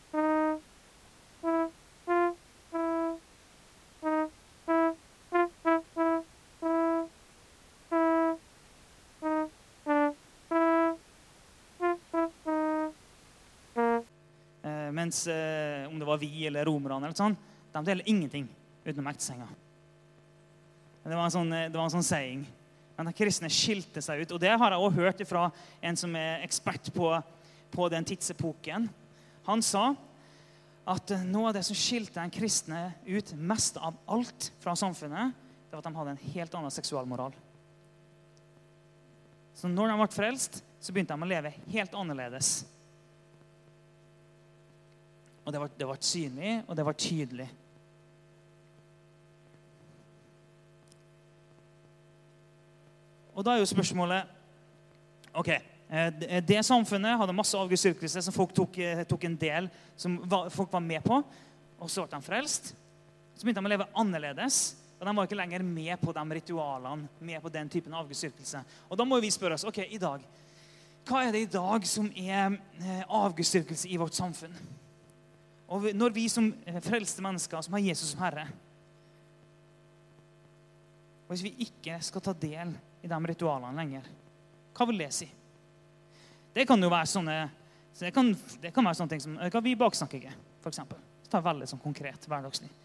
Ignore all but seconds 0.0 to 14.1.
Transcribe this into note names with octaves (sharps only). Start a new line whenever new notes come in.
D#4
E4
F4
E4
D#4
E4
F4
E4
E4
E4
E4
D#4
D4
E4
F4
E4
D#4
A#3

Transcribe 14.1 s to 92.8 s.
Eh, mens eh, om det var vi eller romerne, eller sånn, de deler ingenting utenom ektesenga. Det var en sånn, eh, det var en sånn saying. Men de kristne skilte seg ut. Og det har jeg også hørt fra en som er ekspert på, på den tidsepoken. Han sa at noe av det som skilte de kristne ut mest av alt fra samfunnet, det var at de hadde en helt annen seksualmoral. Så når de ble frelst, så begynte de å leve helt annerledes. Og det ble, synlig, og det ble tydelig. Og da er jo spørsmålet ok, eh, Det samfunnet hadde masse avgudsdyrkelse som folk tok, eh, tok, en del, som folk var med på. Og så ble de frelst. Så begynte de å leve annerledes. Og De var ikke lenger med på de ritualene, med på den typen avgudsdyrkelse. Og da må vi spørre oss ok, i dag, hva er det i dag som er eh, avgudsdyrkelse i vårt samfunn? Og når vi som eh, frelste mennesker, som har Jesus som Herre og Hvis vi ikke skal ta del i de ritualene lenger, hva vil det si? Det kan jo være sånne det kan, det kan være sånne ting som Vi baksnakker ikke, f.eks. Ta veldig sånn konkret, hverdagslig.